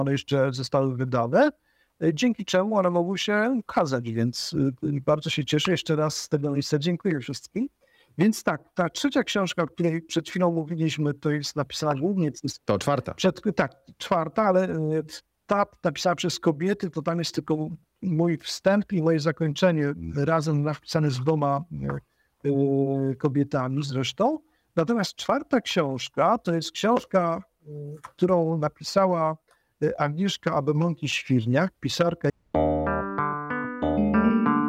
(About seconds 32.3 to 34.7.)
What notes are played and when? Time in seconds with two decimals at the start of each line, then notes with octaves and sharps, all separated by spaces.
32.54 D#2 D4
32.87 G3
33.18 D3
33.50 B3
33.82 D#2 D4
33.97 G#3
34.14 G3 A3
34.24 A#3
34.30 A3
34.46 D3 A#3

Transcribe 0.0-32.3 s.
one jeszcze zostały wydane, e, dzięki czemu one mogły się ukazać, więc e, bardzo się cieszę. Jeszcze raz z tego miejsca dziękuję wszystkim. Więc tak, ta trzecia książka, o której przed chwilą mówiliśmy, to jest napisana głównie... To czwarta. Przed, tak, czwarta, ale e, ta napisana przez kobiety, to tam jest tylko mój wstęp i moje zakończenie razem napisane z dwoma e, e, kobietami zresztą. Natomiast czwarta książka to jest książka, e, którą napisała Agnieszka Abemonki-Świrniak, pisarka